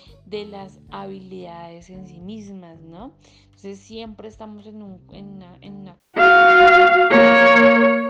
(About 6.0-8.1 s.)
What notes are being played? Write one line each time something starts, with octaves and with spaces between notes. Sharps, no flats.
F#4 F5
A#3 C#5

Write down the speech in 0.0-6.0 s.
de las habilidades en sí mismas, ¿no? Entonces siempre estamos en, una,